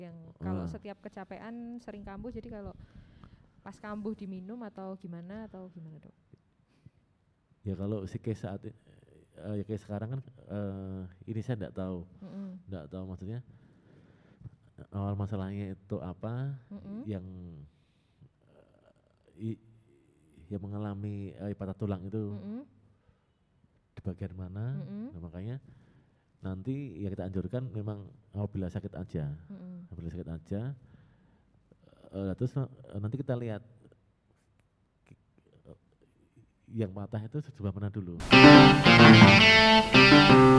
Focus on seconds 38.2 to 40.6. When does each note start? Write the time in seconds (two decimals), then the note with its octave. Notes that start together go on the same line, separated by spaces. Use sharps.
38.32 C3 G3
38.44 D3
38.55 C3
38.86 A#2 F3
38.99 A#2 D#3
39.05 A2
39.13 F3
39.21 G2
39.27 G3
39.40 A3
39.94 C3 G3
40.11 D3
40.29 C3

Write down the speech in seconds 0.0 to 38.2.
Yang kalau setiap kecapean sering kambuh, jadi kalau pas kambuh diminum atau gimana atau gimana dok? ya kalau si case saat eh, ya kayak sekarang kan eh, ini saya tidak tahu. Tidak tahu maksudnya awal masalahnya itu apa mm-mm, yang eh, i- yang mengalami eh, patah tulang itu. Di bagian mana. Mm-mm. Nah, makanya nanti ya kita anjurkan memang apabila sakit aja. Mm-mm, apabila sakit aja. Eh, terus eh, nanti kita lihat eh, yang patah itu sebelah mana dulu.